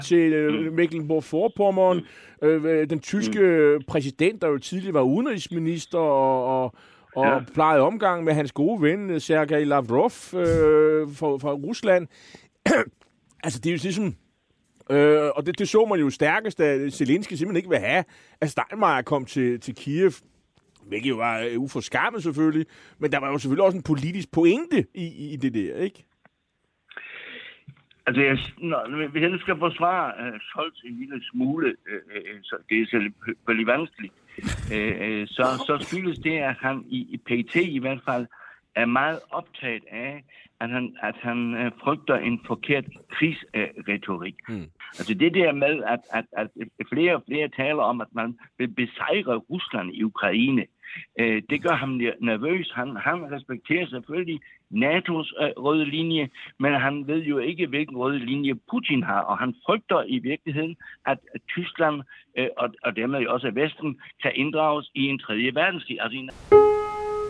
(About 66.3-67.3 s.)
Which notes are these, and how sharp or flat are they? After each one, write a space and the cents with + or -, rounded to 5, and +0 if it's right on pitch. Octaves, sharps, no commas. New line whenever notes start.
G#4 +20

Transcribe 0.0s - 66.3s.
til øh, mm. Mecklenburg-Vorpommern. Mm. Øh, den tyske mm. præsident, der jo tidligere var udenrigsminister og, og og ja. plejede omgang med hans gode ven, Sergej Lavrov øh, fra, fra Rusland. altså, det er jo ligesom Øh, Øh, og det, det så man jo stærkest, at Zelensky simpelthen ikke vil have, at Steinmeier kom til, til Kiev. Hvilket jo var øh, uforskammet selvfølgelig. Men der var jo selvfølgelig også en politisk pointe i, i, det der, ikke? Altså, jeg, når, hvis jeg skal forsvare øh, uh, Scholz en lille smule, uh, så det er selvfølgelig vanskeligt, uh, uh, så, så skyldes det, at han i, i PT i hvert fald er meget optaget af, at han, at han uh, frygter en forkert krigsretorik. Uh, mm. Altså det der med, at, at, at flere og flere taler om, at man vil besejre Rusland i Ukraine, øh, det gør ham nervøs. Han, han respekterer selvfølgelig NATO's øh, røde linje, men han ved jo ikke, hvilken røde linje Putin har, og han frygter i virkeligheden, at, Tyskland øh, og, og dermed også Vesten kan inddrages i en tredje verdenskrig, altså i en